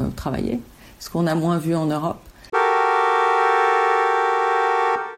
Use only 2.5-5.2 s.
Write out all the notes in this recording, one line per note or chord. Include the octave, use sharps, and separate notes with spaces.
F#4 G4 A4 A#4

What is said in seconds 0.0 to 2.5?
travailler, ce qu'on a moins vu en Europe.